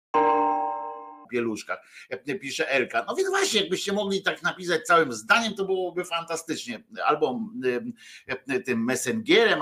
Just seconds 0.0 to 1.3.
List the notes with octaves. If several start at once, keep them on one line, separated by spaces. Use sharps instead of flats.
D4 A#4 D5 G5 A#5 C6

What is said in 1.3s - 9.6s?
pieluszkach, e, pisze Elka. No więc właśnie, jakbyście mogli tak napisać całym zdaniem, to byłoby fantastycznie. Albo tym messengerem,